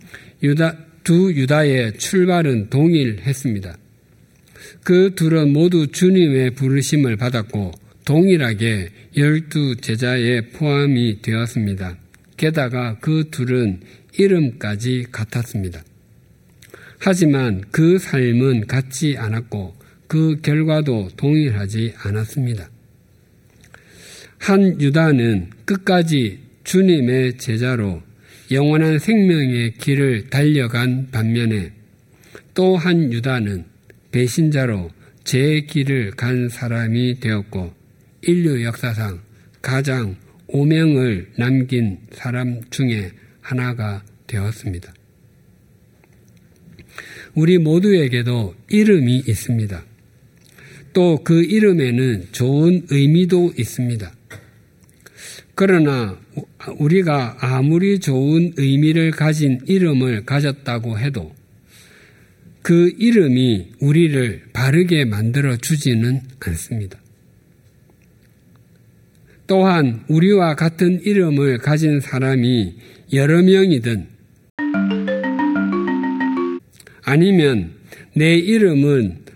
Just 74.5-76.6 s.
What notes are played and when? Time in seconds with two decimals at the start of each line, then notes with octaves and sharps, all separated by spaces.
74.59 D4
74.74 G3
74.91 A4
75.08 C5
75.24 C4
75.39 D4
75.56 G3
75.72 F4
75.87 C4
76.04 C4
76.20 C4
76.37 F4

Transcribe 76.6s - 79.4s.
아니면 내 이름은